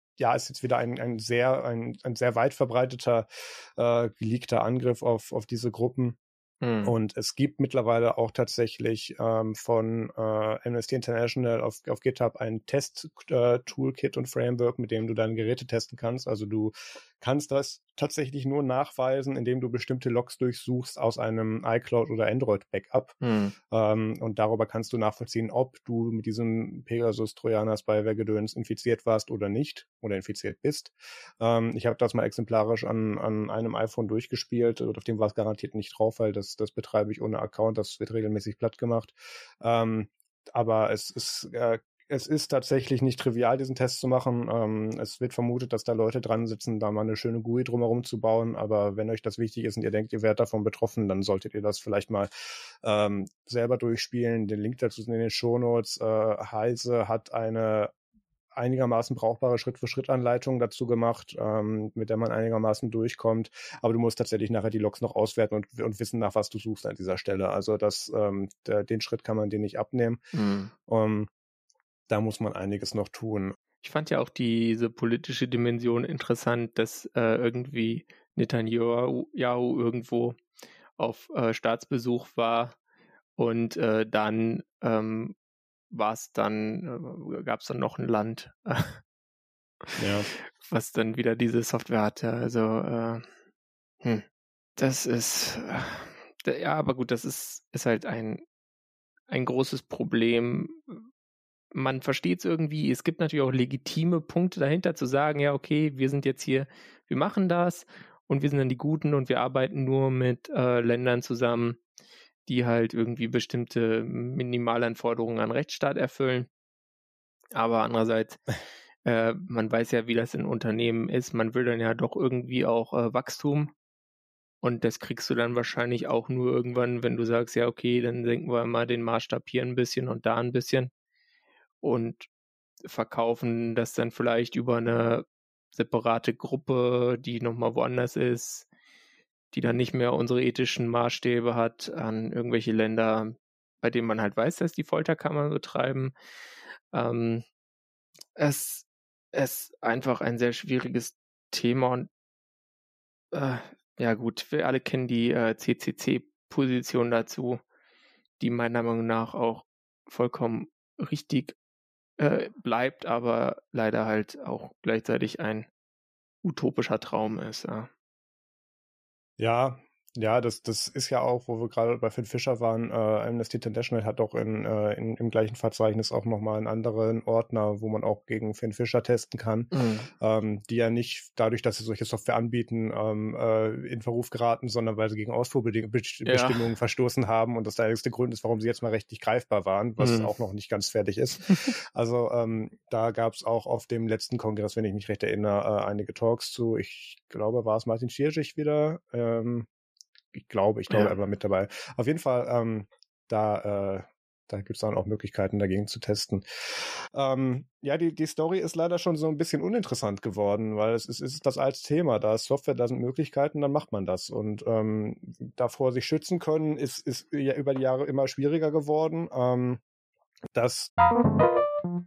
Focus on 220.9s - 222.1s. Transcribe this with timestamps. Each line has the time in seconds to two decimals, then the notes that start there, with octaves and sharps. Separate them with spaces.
220.98 F2 F5 A#5 B5 D#6
221.11 A#3 B3
221.24 G2 D3 F3 G#3 A3 C4
221.39 F4 A#4 B4 D#5
221.57 D5
221.85 F3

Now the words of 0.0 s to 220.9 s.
ja, ist jetzt wieder ein, ein sehr, ein, ein sehr weit verbreiteter, äh, geleakter Angriff auf, auf diese Gruppen. Hm. Und es gibt mittlerweile auch tatsächlich ähm, von äh, Amnesty International auf, auf GitHub ein Test-Toolkit äh, und Framework, mit dem du deine Geräte testen kannst. Also du kannst das tatsächlich nur nachweisen, indem du bestimmte Logs durchsuchst aus einem iCloud oder Android Backup. Hm. Ähm, und darüber kannst du nachvollziehen, ob du mit diesem Pegasus Trojaner Spyware Gedöns infiziert warst oder nicht oder infiziert bist. Ähm, ich habe das mal exemplarisch an, an einem iPhone durchgespielt und auf dem war es garantiert nicht drauf, weil das, das betreibe ich ohne Account, das wird regelmäßig platt gemacht. Ähm, aber es ist äh, es ist tatsächlich nicht trivial, diesen Test zu machen. Ähm, es wird vermutet, dass da Leute dran sitzen, da mal eine schöne GUI drumherum zu bauen. Aber wenn euch das wichtig ist und ihr denkt, ihr werdet davon betroffen, dann solltet ihr das vielleicht mal ähm, selber durchspielen. Den Link dazu sind in den Shownotes. Äh, Heise hat eine einigermaßen brauchbare Schritt-für-Schritt-Anleitung dazu gemacht, ähm, mit der man einigermaßen durchkommt. Aber du musst tatsächlich nachher die Logs noch auswerten und, und wissen, nach was du suchst an dieser Stelle. Also das, ähm, der, den Schritt kann man dir nicht abnehmen. Mhm. Um, da muss man einiges noch tun. Ich fand ja auch diese politische Dimension interessant, dass äh, irgendwie Netanyahu irgendwo auf äh, Staatsbesuch war und äh, dann ähm, war es dann, äh, gab es dann noch ein Land, ja. was dann wieder diese Software hatte. Also äh, hm, das ist äh, ja, aber gut, das ist ist halt ein ein großes Problem. Man versteht es irgendwie. Es gibt natürlich auch legitime Punkte dahinter zu sagen, ja, okay, wir sind jetzt hier, wir machen das und wir sind dann die Guten und wir arbeiten nur mit äh, Ländern zusammen, die halt irgendwie bestimmte Minimalanforderungen an Rechtsstaat erfüllen. Aber andererseits, äh, man weiß ja, wie das in Unternehmen ist. Man will dann ja doch irgendwie auch äh, Wachstum. Und das kriegst du dann wahrscheinlich auch nur irgendwann, wenn du sagst, ja, okay, dann senken wir mal den Maßstab hier ein bisschen und da ein bisschen und verkaufen das dann vielleicht über eine separate Gruppe, die nochmal woanders ist, die dann nicht mehr unsere ethischen Maßstäbe hat an irgendwelche Länder, bei denen man halt weiß, dass die Folterkammern betreiben. Ähm, es ist einfach ein sehr schwieriges Thema und äh, ja gut, wir alle kennen die äh, CCC-Position dazu, die meiner Meinung nach auch vollkommen richtig äh, bleibt, aber leider halt auch gleichzeitig ein utopischer Traum ist. Ja. Ja, ja, das, das ist ja auch, wo wir gerade bei Finn Fischer waren, äh, Amnesty International hat doch in, äh, in, im gleichen Verzeichnis auch nochmal einen anderen Ordner, wo man auch gegen Finn Fischer testen kann, mhm. ähm, die ja nicht dadurch, dass sie solche Software anbieten, ähm, äh, in Verruf geraten, sondern weil sie gegen Ausfuhrbestimmungen ja. verstoßen haben und das der einzige Grund ist, warum sie jetzt mal rechtlich greifbar waren, was mhm. auch noch nicht ganz fertig ist. also ähm, da gab es auch auf dem letzten Kongress, wenn ich mich recht erinnere, äh, einige Talks zu. Ich glaube, war es Martin Schierschich wieder. Ähm, ich glaube, ich glaube, ja. er war mit dabei. Auf jeden Fall, ähm, da, äh, da gibt's dann auch Möglichkeiten, dagegen zu testen. Ähm, ja, die, die Story ist leider schon so ein bisschen uninteressant geworden, weil es ist, ist das als Thema. Da ist Software, da sind Möglichkeiten, dann macht man das. Und ähm, davor sich schützen können, ist, ist ja über die Jahre immer schwieriger geworden. Ähm, dass